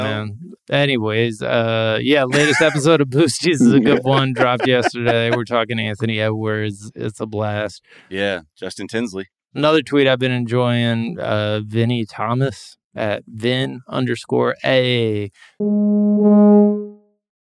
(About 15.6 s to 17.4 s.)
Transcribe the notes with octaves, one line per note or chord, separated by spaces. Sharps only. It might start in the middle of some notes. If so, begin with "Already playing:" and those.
Already playing: G#3
G#3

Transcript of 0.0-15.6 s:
man. Anyways, uh, yeah, latest episode of Boosties is a good one. Dropped yesterday. We're talking Anthony Edwards. It's a blast. Yeah, Justin Tinsley. Another tweet I've been enjoying, uh, Vinny Thomas at Vin underscore A